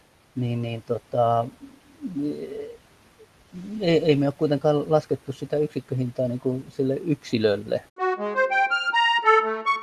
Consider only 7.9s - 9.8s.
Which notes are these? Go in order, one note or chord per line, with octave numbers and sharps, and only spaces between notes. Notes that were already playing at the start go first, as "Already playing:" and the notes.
F#4
G#3
C5
G5
F6
A#5
A4
A3
C#6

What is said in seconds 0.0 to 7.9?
niin, niin tota, ei, ei me ole kuitenkaan laskettu sitä yksikköhintaa niin kuin sille yksilölle.